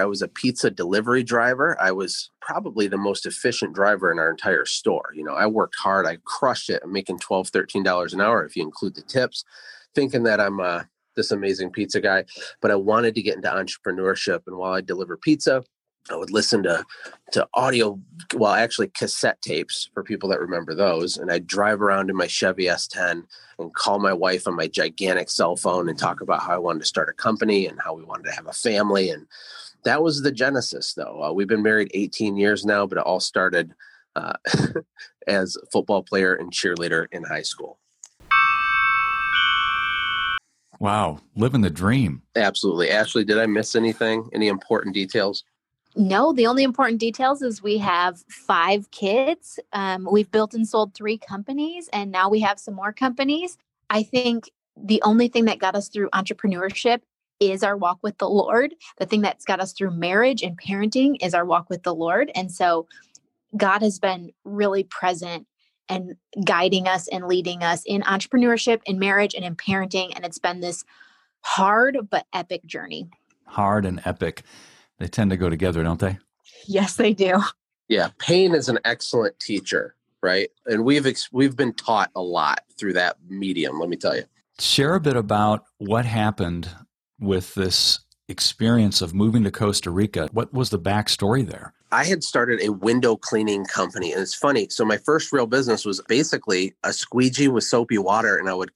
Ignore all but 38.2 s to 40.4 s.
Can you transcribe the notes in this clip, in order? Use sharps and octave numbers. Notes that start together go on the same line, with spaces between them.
C#6 D6 E6 G6 C#7 E7
F#6 D7 F#7 G7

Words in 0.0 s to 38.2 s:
I was a pizza delivery driver. I was probably the most efficient driver in our entire store. You know, I worked hard. I crushed it. I'm making $12, $13 an hour if you include the tips, thinking that I'm uh, this amazing pizza guy. But I wanted to get into entrepreneurship. And while I deliver pizza, I would listen to to audio, well, actually cassette tapes for people that remember those, and I'd drive around in my Chevy S10 and call my wife on my gigantic cell phone and talk about how I wanted to start a company and how we wanted to have a family, and that was the genesis. Though uh, we've been married 18 years now, but it all started uh, as a football player and cheerleader in high school.